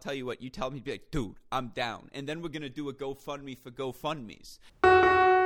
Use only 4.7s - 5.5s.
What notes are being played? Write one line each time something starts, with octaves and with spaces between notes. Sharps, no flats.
F#4
F#4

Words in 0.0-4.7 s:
tell you what. You tell me, be like, dude, I'm down, and then we're gonna do a GoFundMe for GoFundmes,